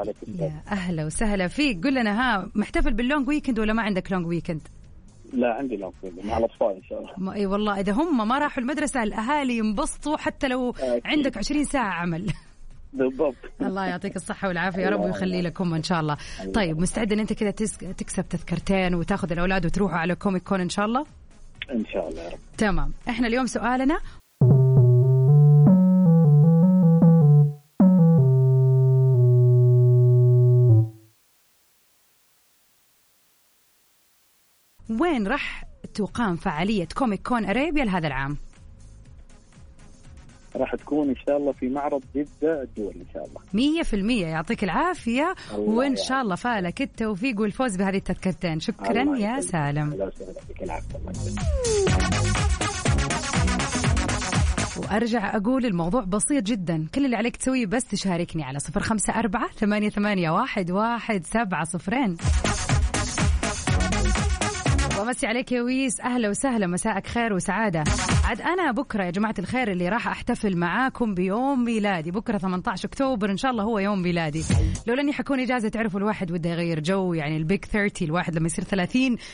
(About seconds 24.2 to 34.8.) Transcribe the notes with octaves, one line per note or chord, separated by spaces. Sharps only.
B2
C3
B2
C3
D3
F#3
E3
D3
E3
F#3
E3
E3
D3
F#3
E3
C3
B2
A2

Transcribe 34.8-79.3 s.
وين راح تقام فعالية Comic Con Arabia لهذا العام؟ راح تكون إن شاء الله في معرض جدة الدول إن شاء الله. مية في المية. يعطيك العافية الله وإن شاء. الله فالك التوفيق والفوز بهذه التذكرتين. شكرا الله يا يسلمك. سالم وأرجع أقول الموضوع بسيط جدا. كل اللي عليك تسويه بس تشاركني على صفر خمسة أربعة ثمانية, ثمانية واحد, واحد سبعة صفرين. ومسي عليك يا ويس. أهلا وسهلا مساءك خير وسعادة. عاد أنا بكرة يا جماعة الخير اللي راح أحتفل معاكم بيوم ميلادي. بكرة 18 أكتوبر إن شاء الله هو يوم ميلادي. لو اني حكون إجازة تعرفوا الواحد وده يغير جو يعني البيك 30 الواحد لما يصير 30